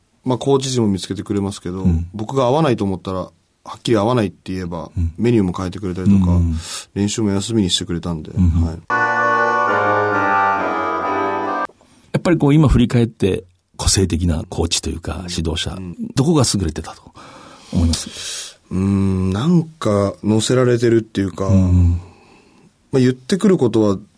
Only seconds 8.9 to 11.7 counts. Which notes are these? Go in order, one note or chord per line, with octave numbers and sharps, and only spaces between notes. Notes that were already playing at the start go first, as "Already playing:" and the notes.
Already playing: A#2 D4 F#4 B4 D5
D4 F#4 B4 D5
G#2 D4 G4 A#4
G2 D4 G4 A#4
F#2 B3 E4 G#4
G2 B3 E4 G#4
B3 D#4 G4 C5